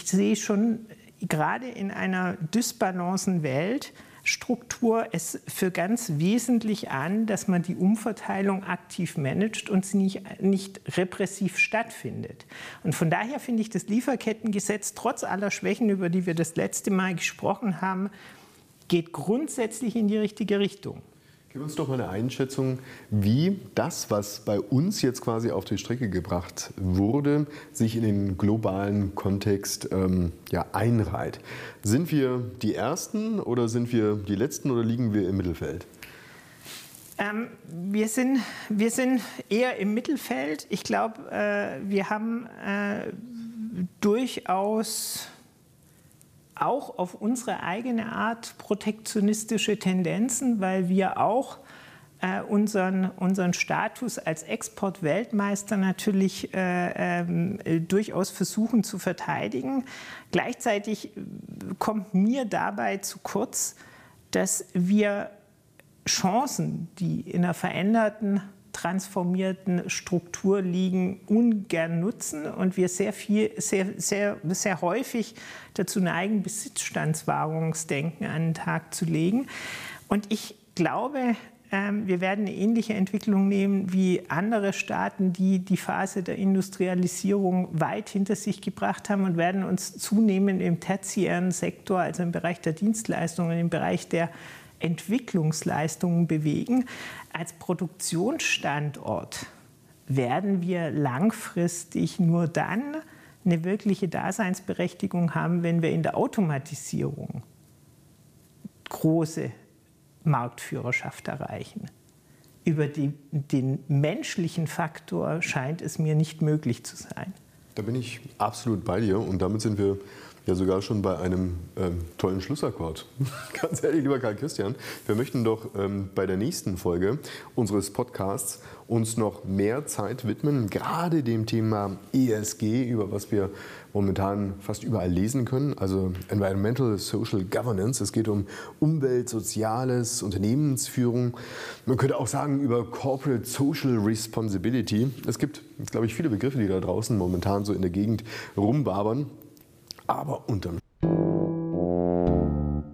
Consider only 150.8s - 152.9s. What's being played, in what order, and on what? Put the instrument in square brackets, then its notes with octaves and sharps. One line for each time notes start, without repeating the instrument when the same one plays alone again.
[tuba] G1 [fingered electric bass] E3
[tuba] F2
[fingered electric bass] D2